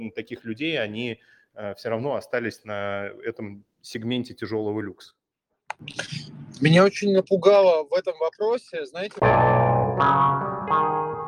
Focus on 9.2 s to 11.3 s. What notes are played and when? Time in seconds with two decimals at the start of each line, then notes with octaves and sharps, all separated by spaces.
9.22 B1 G2 A#2 D5 G#5
9.97 C#3 F#3
10.41 G3
10.68 D#3 G#4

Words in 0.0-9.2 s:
таких людей, они все равно остались на этом сегменте тяжелого люкса. Меня очень напугало в этом вопросе, знаете